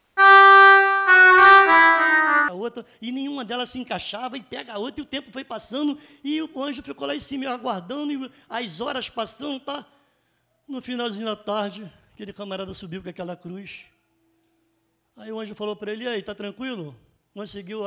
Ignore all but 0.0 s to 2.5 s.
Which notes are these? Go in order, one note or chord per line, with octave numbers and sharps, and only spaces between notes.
G4
F#4
F#4
G4
E4
D#4
D4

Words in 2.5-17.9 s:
a outra, e nenhuma delas se encaixava, e pega a outra, e o tempo foi passando, e o anjo ficou lá em cima aguardando, e as horas passando, tá? No finalzinho da tarde, aquele camarada subiu com aquela cruz. Aí o anjo falou para ele, e aí, tá tranquilo? Conseguiu